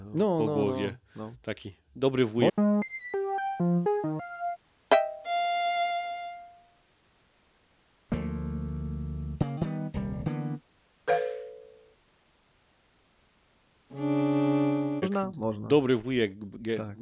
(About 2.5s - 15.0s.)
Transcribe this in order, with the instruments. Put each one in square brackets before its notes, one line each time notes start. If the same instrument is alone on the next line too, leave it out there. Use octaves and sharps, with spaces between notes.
[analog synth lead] G#3
C7
B6
G4
G5
F3
G#4
D#3
F5
[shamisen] D#5 E5 G5
[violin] F5
[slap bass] D2 F3 A3 A#3
C#3 A#3
D#3 G3 B3
D#1 C2 G3
D3 E3 A#3 B3
[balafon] A4 B4 C#5 F5
[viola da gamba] C#3 D4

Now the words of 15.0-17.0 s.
Można? Można. Dobry wujek G- Tak.